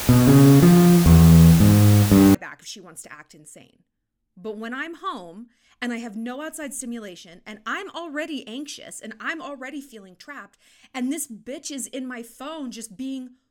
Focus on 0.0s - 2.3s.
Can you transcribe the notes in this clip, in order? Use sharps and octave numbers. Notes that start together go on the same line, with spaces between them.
B2
C#3
F3
E2
G#2
G2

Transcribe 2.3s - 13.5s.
back if she wants to act insane. But when I'm home and I have no outside stimulation and I'm already anxious and I'm already feeling trapped, and this bitch is in my phone just being